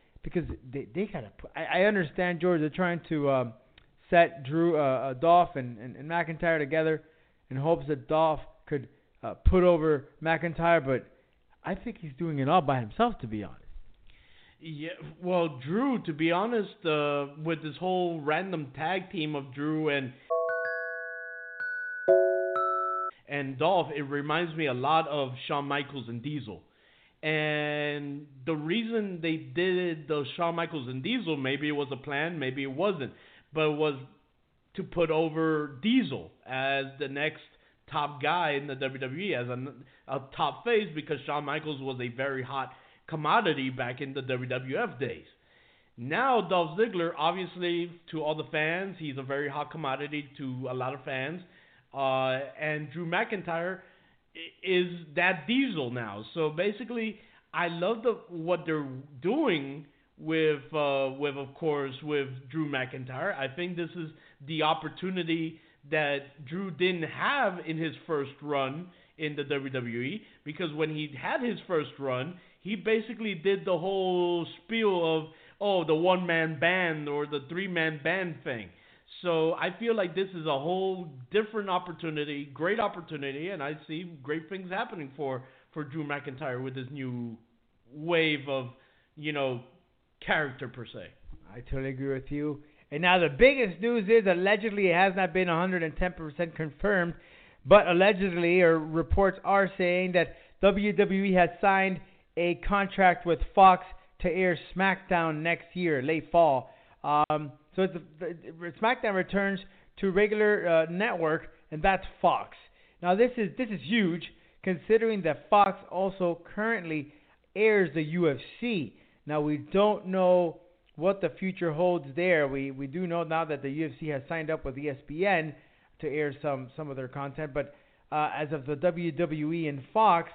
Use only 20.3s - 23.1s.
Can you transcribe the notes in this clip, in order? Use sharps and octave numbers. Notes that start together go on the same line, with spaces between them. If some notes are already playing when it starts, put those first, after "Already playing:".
Already playing: B4 E5 C#6
F#6
G#6
F#6
F#4 C#5 E5
E6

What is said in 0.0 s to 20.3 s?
because they they gotta. Put, I, I understand George. They're trying to um, set Drew, uh, uh, Dolph, and, and, and McIntyre together in hopes that Dolph could uh, put over McIntyre, but I think he's doing it all by himself. To be honest. Yeah, well, Drew, to be honest, uh, with this whole random tag team of Drew and